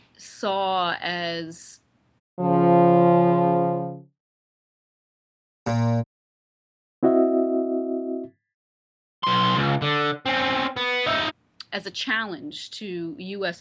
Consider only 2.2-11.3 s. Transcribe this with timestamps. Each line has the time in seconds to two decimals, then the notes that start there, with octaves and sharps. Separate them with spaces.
2.40 C#3 F3
5.67 A#2
7.03 C4 E4 F#4 D#5 E5
9.23 B1 C6
9.56 C#2
9.82 D3
10.26 C4 C#4
10.77 B3
11.07 D#4 E5